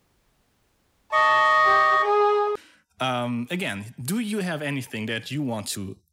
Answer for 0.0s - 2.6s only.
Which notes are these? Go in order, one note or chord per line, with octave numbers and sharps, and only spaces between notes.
D#5 A5 C#6
G4
G#4